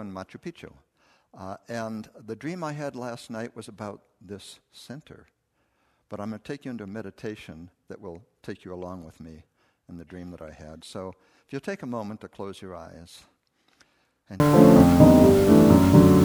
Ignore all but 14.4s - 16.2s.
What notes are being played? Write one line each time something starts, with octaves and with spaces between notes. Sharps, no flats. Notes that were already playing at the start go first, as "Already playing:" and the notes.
Already playing: D3
F3 A3 C#4
F2
D3 G3 B3 D#4
G2
E3 A3 D4
F#2
D3 F#3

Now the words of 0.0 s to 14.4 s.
and Machu Picchu. Uh, and the dream I had last night was about this center. But I'm going to take you into a meditation that will take you along with me in the dream that I had. So if you'll take a moment to close your eyes and